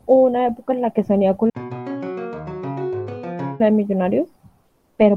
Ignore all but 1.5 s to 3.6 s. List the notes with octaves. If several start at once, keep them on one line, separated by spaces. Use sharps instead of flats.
B2
B2
C#4
F#3
A#3
D#2
F#3
C#3
F#4
G#2
B3
F3
C#3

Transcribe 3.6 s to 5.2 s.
la de Millonarios, pero